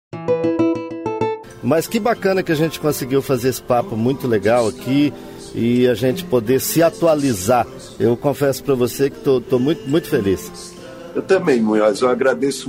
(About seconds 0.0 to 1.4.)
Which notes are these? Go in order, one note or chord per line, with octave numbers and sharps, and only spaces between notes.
E3
B4
E4
E4
E4
E4
A4
A4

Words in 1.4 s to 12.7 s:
Mas que bacana que a gente conseguiu fazer esse papo muito legal aqui e a gente poder se atualizar. Eu confesso para você que tô, tô muito, muito feliz. Eu também, Munhoz. Eu agradeço